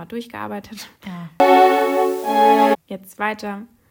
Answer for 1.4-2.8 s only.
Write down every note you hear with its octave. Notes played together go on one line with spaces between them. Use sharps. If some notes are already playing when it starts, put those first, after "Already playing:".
Already playing: C#4 F#4 A4
A3 C#4 G#4 G#5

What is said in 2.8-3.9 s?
Jetzt weiter.